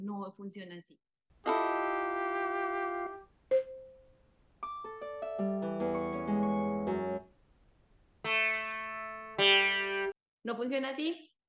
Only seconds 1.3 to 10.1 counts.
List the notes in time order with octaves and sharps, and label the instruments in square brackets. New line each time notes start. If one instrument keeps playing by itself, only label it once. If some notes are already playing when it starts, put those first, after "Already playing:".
[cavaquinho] E4 A4 D#5 [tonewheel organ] F4 F5 [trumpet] G4
[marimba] C5
[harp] D6
A4
D5
E5
G3
E3
E2
C#6
C#4
G#3
C#6
F#2
[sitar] A3
G3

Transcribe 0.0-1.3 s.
No funciona así.